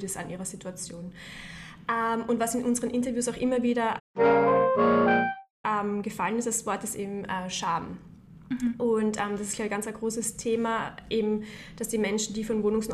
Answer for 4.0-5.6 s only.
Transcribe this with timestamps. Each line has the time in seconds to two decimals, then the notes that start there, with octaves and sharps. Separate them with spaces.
4.17 C#3 G3 A#3 A#4
4.46 C5
4.76 A#2 F3 G#3 C#5
5.06 G5